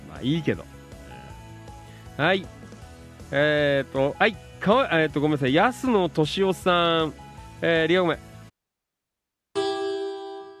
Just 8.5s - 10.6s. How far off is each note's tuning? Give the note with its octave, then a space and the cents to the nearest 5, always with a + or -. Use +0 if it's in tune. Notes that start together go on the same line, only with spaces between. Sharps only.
E4 +0 G4 +0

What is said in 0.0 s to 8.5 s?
まあいいけど。えーはい。えー、と、はい、かわ、えー、と、ごめんなさい、安野敏夫さん、えー、リアごめん、